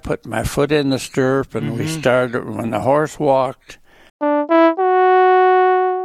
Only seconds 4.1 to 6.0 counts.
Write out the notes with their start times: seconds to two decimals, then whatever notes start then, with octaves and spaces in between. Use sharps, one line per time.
4.22 D4
4.50 E4
4.79 F#4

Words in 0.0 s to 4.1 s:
put my foot in the stirrup and we started. When the horse walked,